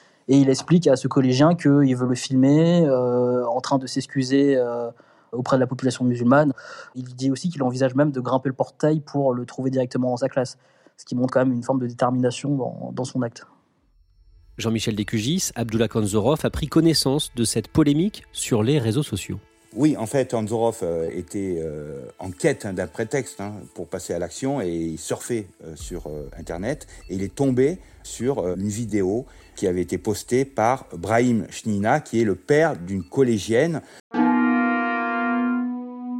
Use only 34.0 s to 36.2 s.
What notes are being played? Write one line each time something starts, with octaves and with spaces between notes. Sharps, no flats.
A#3 B3 D4 D#4 F4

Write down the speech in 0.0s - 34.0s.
Et il explique à ce collégien qu'il veut le filmer euh, en train de s'excuser euh, auprès de la population musulmane. Il dit aussi qu'il envisage même de grimper le portail pour le trouver directement dans sa classe, ce qui montre quand même une forme de détermination dans, son acte. Jean-Michel Descugis, Abdullah Kanzorov a pris connaissance de cette polémique sur les réseaux sociaux. Oui, en fait, Anzorov euh, était euh, en quête d'un prétexte hein, pour passer à l'action et il surfait euh, sur Internet et il est tombé sur une vidéo qui avait été postée par Brahim Chnina, qui est le père d'une collégienne